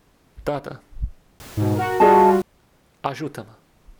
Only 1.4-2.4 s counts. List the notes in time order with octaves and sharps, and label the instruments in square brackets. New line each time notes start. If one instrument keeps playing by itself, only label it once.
[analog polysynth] G#2 B2
F#4 A#4
[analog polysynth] G3 F4 F#4 [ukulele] G#4 D#5 A5